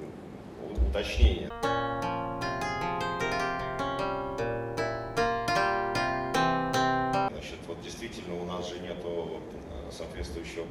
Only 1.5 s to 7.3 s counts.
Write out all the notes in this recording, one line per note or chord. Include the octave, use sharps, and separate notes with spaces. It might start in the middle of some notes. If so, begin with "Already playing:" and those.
Already playing: A#3
A#2 C#4
F3
C3 F4
G#4
F3
C5
C3 A#4
F4
G4
C3
C#4
G3
A#2
A#2 E4
A#3 F4
F4
G3 G4
C3 F4
E3 C4
C3 C4
G3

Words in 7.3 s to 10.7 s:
Значит, вот действительно у нас же нет э, соответствующего